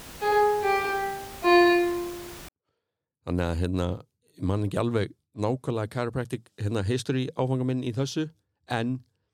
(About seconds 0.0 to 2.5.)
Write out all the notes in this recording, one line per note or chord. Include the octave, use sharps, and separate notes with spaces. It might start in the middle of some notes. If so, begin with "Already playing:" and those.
G#4
G4
F4